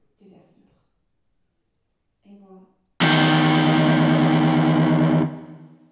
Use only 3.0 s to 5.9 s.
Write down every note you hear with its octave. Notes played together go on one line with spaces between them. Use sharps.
E2 D#3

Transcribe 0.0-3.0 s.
du vers libre. Et moi,